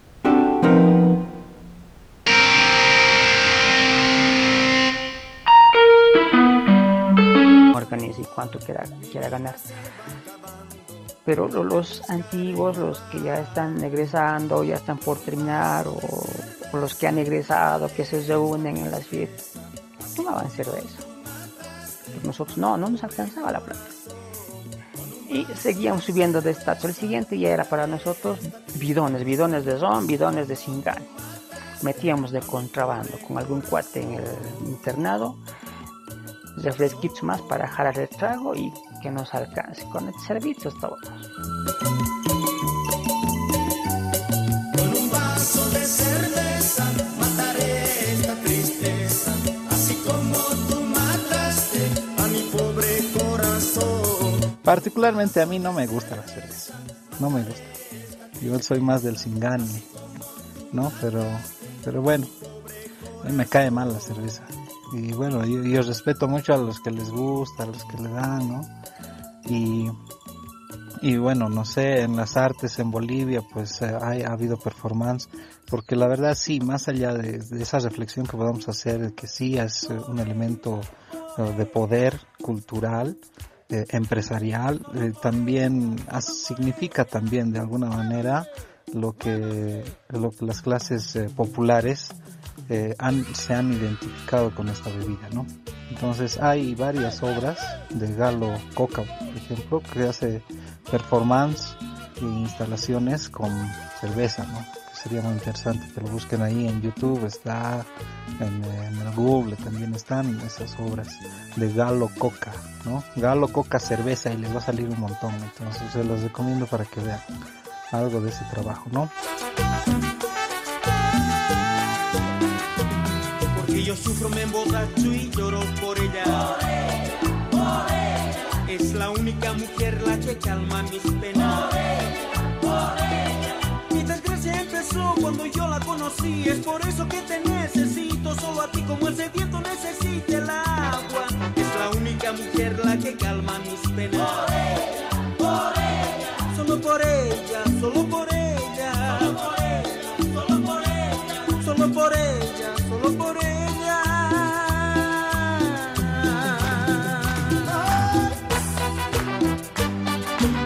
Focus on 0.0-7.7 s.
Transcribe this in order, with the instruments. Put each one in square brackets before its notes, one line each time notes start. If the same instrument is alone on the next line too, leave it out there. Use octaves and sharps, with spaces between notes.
[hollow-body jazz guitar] C4 D4 F#4 G4 A4
F3 B3 C4 D#4 A#4
[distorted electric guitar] C4 A#4
[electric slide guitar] A#5
A#4
E4
B3
G3
A4
C#4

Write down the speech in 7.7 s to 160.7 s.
organiza y cuánto quiera, quiera ganar. Pero los antiguos, los que ya están egresando, ya están por terminar, o, los que han egresado, que se reúnen en las fiestas, tomaban cerveza. Nosotros no, no nos alcanzaba la plata y seguíamos subiendo de estatus. El siguiente ya era para nosotros bidones, bidones de ron, bidones de cingán. Metíamos de contrabando con algún cuate en el internado, refresquitos más para jalar el trago y que nos alcance. Con el servicio todos. Con un vaso de cerveza mataré esta tristeza, así como tú mataste a mi pobre corazón. Particularmente a mí no me gusta la cerveza, no me gusta. Yo soy más del singani, ¿no? Pero, pero bueno, a mí me cae mal la cerveza. Y bueno, yo, respeto mucho a los que les gusta, a los que le dan, ¿no? Y, y bueno, no sé, en las artes en Bolivia pues eh, ha habido performance porque la verdad sí, más allá de, esa reflexión que podamos hacer, que sí es eh, un elemento eh, de poder cultural, empresarial, también significa también de alguna manera lo que, lo que las clases populares han, se han identificado con esta bebida, ¿no? Entonces hay varias obras de Galo Coca, por ejemplo, que hace performance e instalaciones con cerveza, ¿no? sería muy interesante que lo busquen ahí en YouTube, está en, el Google, también están esas obras de Galo Coca, ¿no? Galo Coca cerveza y les va a salir un montón, entonces se los recomiendo para que vean algo de ese trabajo, ¿no? Porque yo sufro, me emborracho y lloro por ella. Por ella, por ella. Es la única mujer la que calma mis penas. Por ella, por ella desgracia empezó cuando yo la conocí. Es por eso que te necesito, solo a ti como el sediento necesita el agua. Es la única mujer la que calma mis penas. Por ella,